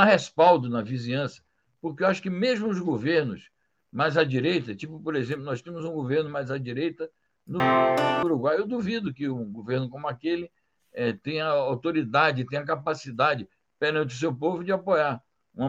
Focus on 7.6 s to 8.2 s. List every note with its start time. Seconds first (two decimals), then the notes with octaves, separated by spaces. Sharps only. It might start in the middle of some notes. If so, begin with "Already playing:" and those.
Already playing: C3 F3 A3 C4
7.97 D4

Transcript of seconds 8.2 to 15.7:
Uruguai, eu duvido que um governo como aquele é, tenha autoridade, tenha capacidade perante o seu povo de apoiar uma